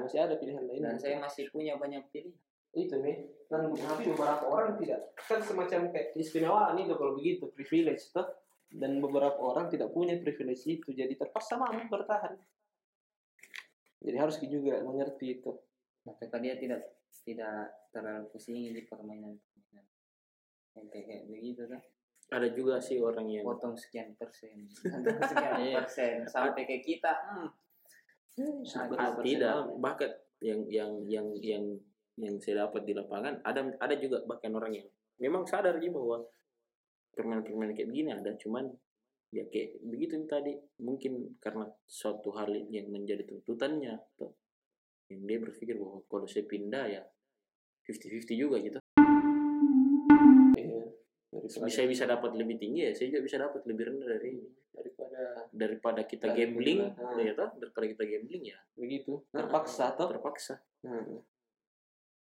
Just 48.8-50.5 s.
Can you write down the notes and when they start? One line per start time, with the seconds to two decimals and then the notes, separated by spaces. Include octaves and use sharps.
48.97 D4
49.61 C#4
49.72 C4
49.82 C#4
49.93 D4
50.10 D4
50.25 C4